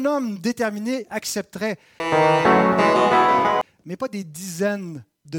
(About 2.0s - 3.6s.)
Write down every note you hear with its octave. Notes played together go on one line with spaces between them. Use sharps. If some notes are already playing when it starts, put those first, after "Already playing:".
Already playing: E3
D#3
F#3 A3 C#4 F#4
E3 G#3
B2
B2 B3 E4
C#3
G#3 B3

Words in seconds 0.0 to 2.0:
homme déterminé accepterait,